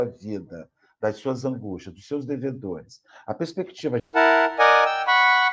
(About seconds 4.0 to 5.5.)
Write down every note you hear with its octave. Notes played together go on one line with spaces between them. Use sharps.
E4 A#4 F#5 A5
A#4 D5 D#5 F#5 G#5
G5 E6
F#5 B5 C#6